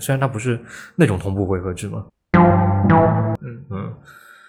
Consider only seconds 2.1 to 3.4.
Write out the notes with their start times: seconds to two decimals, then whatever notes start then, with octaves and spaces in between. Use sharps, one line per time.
2.34 G2 F3
2.84 A#2
2.89 A2 E3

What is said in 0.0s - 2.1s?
虽然它不是那种同步回合制嘛。